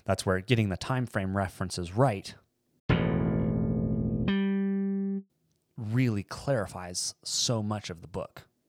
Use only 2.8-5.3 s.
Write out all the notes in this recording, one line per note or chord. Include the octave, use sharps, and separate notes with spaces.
E1 A1 F2 A2
G3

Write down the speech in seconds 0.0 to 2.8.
That's where getting the time frame references right